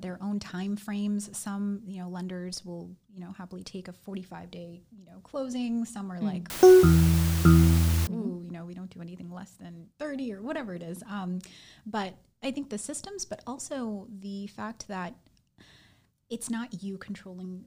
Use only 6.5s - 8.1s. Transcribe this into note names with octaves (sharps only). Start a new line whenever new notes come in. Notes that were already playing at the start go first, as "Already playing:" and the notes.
F#4
E2
E2